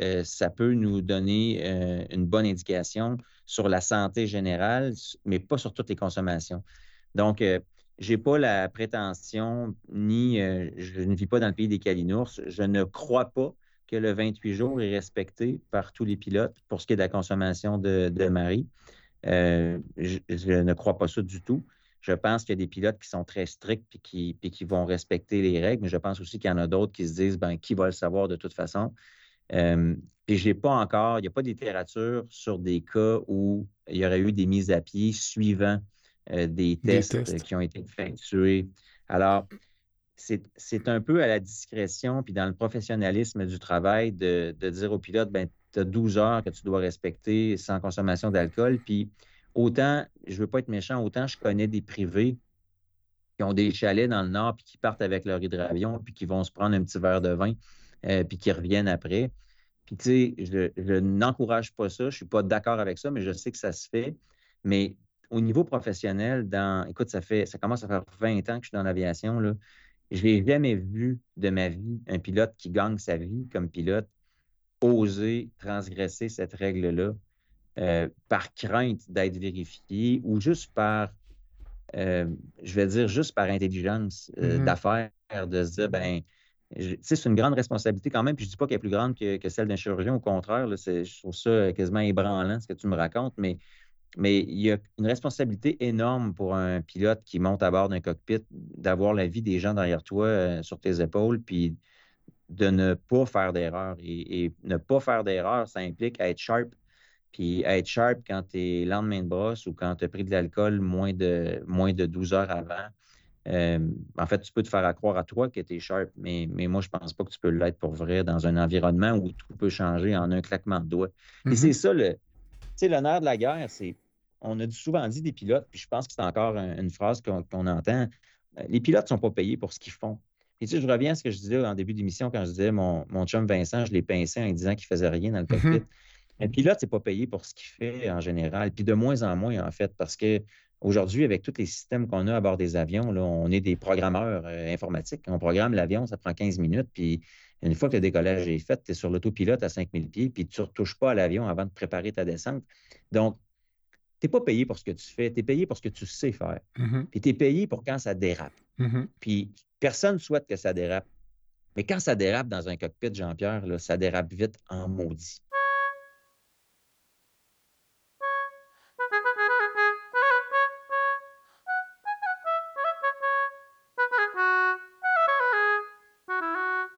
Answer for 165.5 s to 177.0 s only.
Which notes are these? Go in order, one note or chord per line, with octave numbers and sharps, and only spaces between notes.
C#5
C#5
B4
G#4
B4
G#4
B4
G#4
G#4
B4
C#5
B4
C#5
C#5
F#5
G#5
G#5
F#5
E5
C#5
E5
C#5
C#5
B4
B4
G#4
F#4
F#5
E5
C#5
B4
G#4
F#4
E4
F#4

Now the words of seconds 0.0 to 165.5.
ça peut nous donner une bonne indication sur la santé générale, mais pas sur toutes les consommations. Donc, je n'ai pas la prétention, ni je ne vis pas dans le pays des calinours. Je ne crois pas que le 28 jours est respecté par tous les pilotes pour ce qui est de la consommation de, de Marie. Euh, je, ne crois pas ça du tout. Je pense qu'il y a des pilotes qui sont très stricts et qui, qui vont respecter les règles, mais je pense aussi qu'il y en a d'autres qui se disent ben, qui va le savoir de toute façon. Euh, puis j'ai pas encore, il n'y a pas de littérature sur des cas où il y aurait eu des mises à pied suivant euh, des, tests qui ont été effectués. Alors, c'est un peu à la discrétion, puis dans le professionnalisme du travail, de, dire au pilote, ben, tu as 12 heures que tu dois respecter sans consommation d'alcool. Puis autant, je ne veux pas être méchant, autant je connais des privés qui ont des chalets dans le nord, puis qui partent avec leur hydravion, puis qui vont se prendre un petit verre de vin, euh, puis qui reviennent après. Puis tu sais, je, je n'encourage pas ça, je ne suis pas d'accord avec ça, mais je sais que ça se fait. Mais au niveau professionnel, dans, écoute, ça fait, ça commence à faire 20 ans que je suis dans l'aviation, là. Je n'ai jamais vu de ma vie un pilote qui gagne sa vie comme pilote oser transgresser cette règle-là euh, par crainte d'être vérifié ou juste par, euh, je vais dire, juste par intelligence euh, mm-hmm. d'affaires, de se dire, ben, c'est une grande responsabilité quand même, puis je ne dis pas qu'elle est plus grande que, celle d'un chirurgien, au contraire, là, je trouve ça quasiment ébranlant ce que tu me racontes, mais mais il y a une responsabilité énorme pour un pilote qui monte à bord d'un cockpit d'avoir la vie des gens derrière toi euh, sur tes épaules, puis de ne pas faire d'erreur. Et, ne pas faire d'erreur, ça implique être sharp. Puis être sharp quand tu es lendemain de brosse ou quand tu as pris de l'alcool moins de, moins de 12 heures avant. Euh, en fait, tu peux te faire croire à toi que tu es sharp, mais, mais moi, je pense pas que tu peux l'être pour vrai dans un environnement où tout peut changer en un claquement de doigts. Et mm-hmm. c'est ça le. Tu sais, l'honneur de la guerre, c'est on a souvent dit des pilotes, puis je pense que c'est encore une phrase qu'on entend, euh, les pilotes ne sont pas payés pour ce qu'ils font. Et tu sais, je reviens à ce que je disais en début d'émission quand je disais mon, mon chum Vincent, je l'ai pincé en disant qu'il ne faisait rien dans le cockpit. Mm-hmm. Un pilote, n'est pas payé pour ce qu'il fait en général, puis de moins en moins, en fait, parce que aujourd'hui, avec tous les systèmes qu'on a à bord des avions, là, on est des programmeurs euh, informatiques. On programme l'avion, ça prend 15 minutes, puis une fois que le décollage est fait, tu es sur l'autopilote à 5000 pieds, puis tu ne retouches pas à l'avion avant de préparer ta descente. Donc, n'es pas payé pour ce que tu fais, tu es payé pour ce que tu sais faire. Mm-hmm. Puis tu es payé pour quand ça dérape. Mm-hmm. Puis personne ne souhaite que ça dérape. Mais quand ça dérape dans un cockpit, Jean-Pierre, ça dérape vite en maudit.